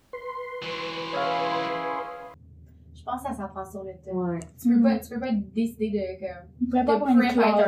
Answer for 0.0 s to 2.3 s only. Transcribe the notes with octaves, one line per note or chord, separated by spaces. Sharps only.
B4 C6
E3 F#3
C#4 E4 G#4 C#5 F5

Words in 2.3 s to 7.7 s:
Je pense que ça s'apprend sur le temps. Ouais. Tu peux pas, tu peux pas décider de, comme, de pas avoir une prep être